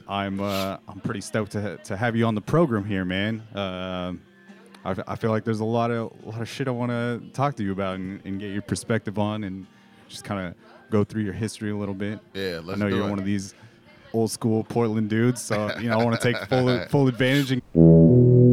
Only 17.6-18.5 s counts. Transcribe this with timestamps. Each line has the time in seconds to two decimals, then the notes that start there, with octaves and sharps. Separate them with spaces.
17.76 E2
18.08 B2